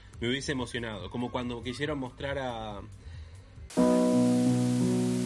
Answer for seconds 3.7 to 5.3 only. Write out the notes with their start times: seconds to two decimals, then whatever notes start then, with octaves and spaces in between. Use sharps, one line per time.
3.77 F#3 B3 D#4
4.12 B2
4.46 B2
4.80 F#3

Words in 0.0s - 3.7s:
me hubiese emocionado. Como cuando quisieron mostrar a...